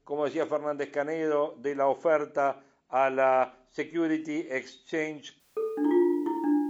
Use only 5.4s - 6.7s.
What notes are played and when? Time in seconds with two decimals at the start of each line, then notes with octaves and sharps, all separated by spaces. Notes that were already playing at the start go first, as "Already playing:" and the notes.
5.57 A4
5.77 D4
5.84 E4
5.91 F4
6.26 E4
6.44 D4